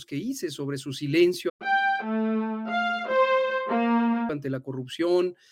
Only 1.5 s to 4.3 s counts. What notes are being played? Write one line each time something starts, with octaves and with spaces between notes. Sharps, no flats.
G5
A3
F5
C5
A#3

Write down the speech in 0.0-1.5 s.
que hice sobre su silencio